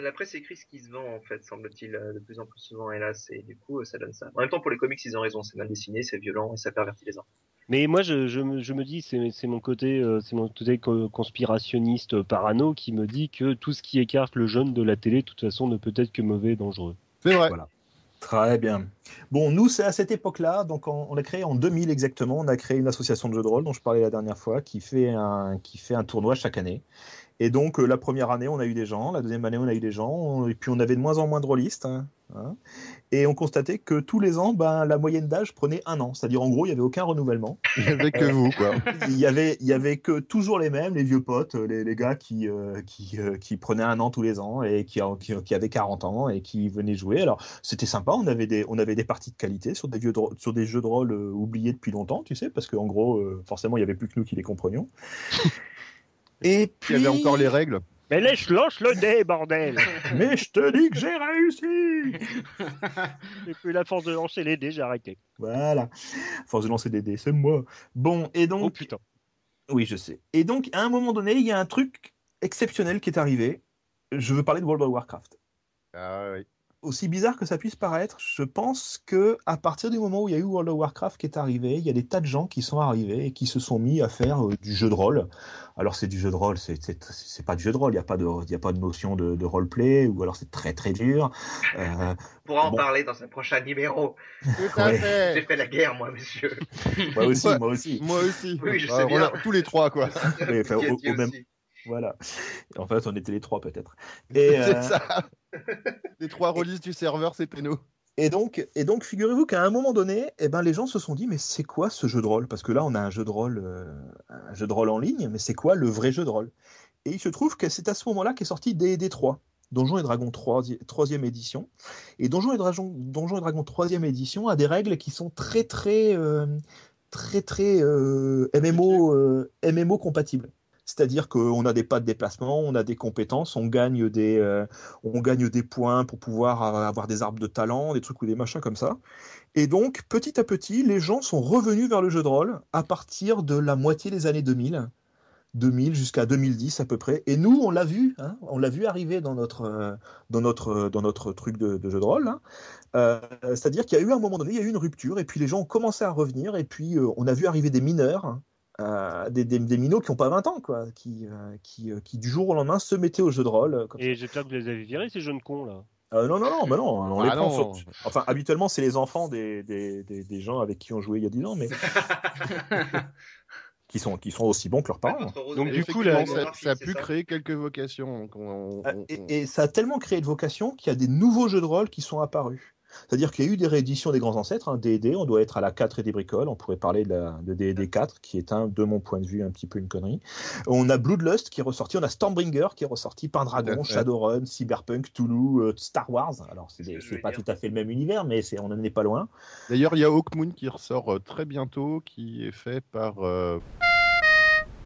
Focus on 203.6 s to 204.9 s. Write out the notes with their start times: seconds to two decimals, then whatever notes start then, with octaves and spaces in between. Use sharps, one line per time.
203.82 F5
204.22 D#5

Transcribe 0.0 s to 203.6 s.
la presse écrit ce qui se vend en fait, semble-t-il, de plus en plus souvent, hélas, et du coup, ça donne ça. En même temps, pour les comics, ils ont raison, c'est mal dessiné, c'est violent et ça pervertit les enfants. Mais moi, je, je, me, je me dis, c'est mon côté, euh, c'est mon côté co- conspirationniste euh, parano qui me dit que tout ce qui écarte le jeune de la télé, de toute façon, ne peut être que mauvais et dangereux. C'est vrai. Voilà. Très bien. Bon, nous, c'est à cette époque-là, donc on, on l'a créé en 2000 exactement. On a créé une association de jeux de rôle dont je parlais la dernière fois, qui fait un, qui fait un tournoi chaque année. Et donc, euh, la première année, on a eu des gens, la deuxième année, on a eu des gens, et puis on avait de moins en moins de rôlistes. hein, hein. et on constatait que tous les ans, ben, la moyenne d'âge prenait un an. C'est-à-dire, en gros, il y avait aucun renouvellement. Il y avait que vous, quoi. il y avait, il y avait que toujours les mêmes, les vieux potes, les, les gars qui, euh, qui, euh, qui prenaient un an tous les ans et qui, qui, qui avaient 40 ans et qui venaient jouer. Alors, c'était sympa. On avait des, on avait des parties de qualité sur des vieux, sur des jeux de rôle euh, oubliés depuis longtemps, tu sais, parce qu'en gros, euh, forcément, il y avait plus que nous qui les comprenions. Et Il puis, y avait encore les règles. Mais laisse, lance le dé, bordel mais je te dis que j'ai réussi. Et puis la force de lancer les dés, j'ai arrêté. Voilà. Force de lancer des dés, c'est moi. Bon, et donc. Oh putain. Oui, je sais. Et donc, à un moment donné, il y a un truc exceptionnel qui est arrivé. Je veux parler de World of Warcraft. Ah oui. Aussi bizarre que ça puisse paraître, je pense que à partir du moment où il y a eu World of Warcraft qui est arrivé, il y a des tas de gens qui sont arrivés et qui se sont mis à faire euh, du jeu de rôle. Alors c'est du jeu de rôle, c'est pas du jeu de rôle, il y a pas de il y a pas de notion de, de roleplay ou alors c'est très très dur. Euh, On pourra en Bon. parler dans un prochain numéro. Ouais. J'ai fait la guerre, moi, monsieur. moi aussi, moi aussi. Moi aussi. Oui, je Ah, sais bien. tous les trois, quoi. Enfin, au- au même- Voilà. En fait, on était les trois peut-être. Et, euh, C'est ça. Les trois releases du serveur, c'était nous. Et donc, et donc, figurez-vous qu'à un moment donné, eh ben, les gens se sont dit, mais c'est quoi ce jeu de rôle? Parce que là, on a un jeu de rôle, euh, un jeu de rôle en ligne, mais c'est quoi le vrai jeu de rôle? Et il se trouve que c'est à ce moment-là qu'est sorti D&D 3, Donjons et Dragons 3, troisième édition. Et Donjons et Dragons, Donjons et Dragons troisième édition a des règles qui sont très, très, euh, très, très euh, MMO, euh, MMO compatibles. C'est-à-dire qu'on a des pas de déplacement, on a des compétences, on gagne des, euh, on gagne des points pour pouvoir avoir des arbres de talent, des trucs ou des machins comme ça. Et donc, petit à petit, les gens sont revenus vers le jeu de rôle à partir de la moitié des années 2000. 2000 jusqu'à 2010 à peu près. Et nous, on l'a vu, hein, on l'a vu arriver dans notre, euh, dans notre, euh, dans notre truc de, jeu de rôle. hein. C'est-à-dire qu'il y a eu un moment donné, il y a eu une rupture, et puis les gens ont commencé à revenir, et puis on a vu arriver des mineurs, hein, euh, des, des, des minots qui ont pas 20 ans, quoi, qui, euh, qui, euh, qui du jour au lendemain se mettaient au jeu de rôle. euh, Comme Et j'espère que vous les avez virés, ces jeunes cons, là. Euh, non, non, non, bah non, on les Ah prend non. sur- Enfin, habituellement, c'est les enfants des, des, des, des gens avec qui on jouait il y a 10 ans, mais qui sont, qui sont aussi bons que leurs parents. Donc, du coup, là, ça, ça a pu créer quelques vocations. donc on- on- on- Et, et ça a tellement créé de vocation qu'il y a des nouveaux jeux de rôle qui sont apparus. C'est-à-dire qu'il y a eu des rééditions des grands ancêtres, hein, D&D, on doit être à la 4 et des bricoles, on pourrait parler de, D&D 4, qui est un, de mon point de vue, un petit peu une connerie. On a Bloodlust qui est ressorti, on a Stormbringer qui est ressorti, Pendragon. Shadowrun, Cyberpunk, Toulouse, euh, Star Wars. Alors c'est ce pas tout à fait le même univers, mais c'est on en est pas loin. D'ailleurs, il y a Hawkmoon qui ressort euh, très bientôt, qui est fait par, euh,